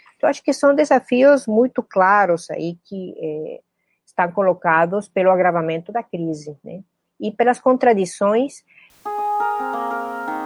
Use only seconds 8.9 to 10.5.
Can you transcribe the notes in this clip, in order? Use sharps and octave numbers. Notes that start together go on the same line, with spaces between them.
G#4
D#5
A#4
C4
A#3
A#4
D#3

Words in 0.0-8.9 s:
Então, acho que são desafios muito claros aí que eh, estão colocados pelo agravamento da crise, né? E pelas contradições